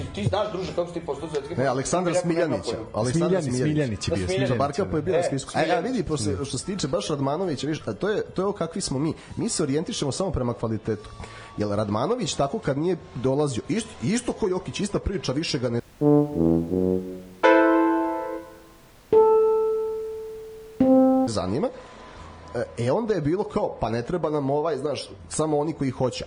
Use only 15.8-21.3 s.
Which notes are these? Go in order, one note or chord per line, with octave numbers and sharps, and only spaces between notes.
D3
E2
F#2
E4 A4 B4 C5
A4
C4